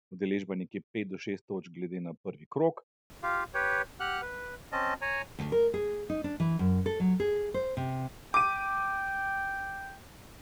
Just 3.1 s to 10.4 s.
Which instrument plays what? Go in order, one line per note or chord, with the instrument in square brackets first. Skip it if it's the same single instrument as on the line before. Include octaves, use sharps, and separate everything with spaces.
[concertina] F4 G4 F5
G4 B4 C#5 G5
G4 F#5 F6 F#6
B4
C4 C#4 D#5 A5
C#5 G#5 A#5
[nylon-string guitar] D2
A#4
G#4
D#4
D4
E3
F#2
A4
F#3
G#4
C5
C3
[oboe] G5 [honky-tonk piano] D6 D#7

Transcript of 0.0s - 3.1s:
udeležba nekje 5 do 6 točk glede na prvi krog.